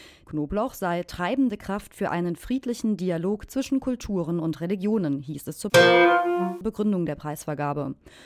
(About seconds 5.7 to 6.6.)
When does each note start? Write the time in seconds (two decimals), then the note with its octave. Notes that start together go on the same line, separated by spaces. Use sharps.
5.74 F3 A#3
5.91 B4
6.06 F4
6.22 F4
6.38 F#3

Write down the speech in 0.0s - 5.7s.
Knobloch sei treibende Kraft für einen friedlichen Dialog zwischen Kulturen und Religionen, hieß es zur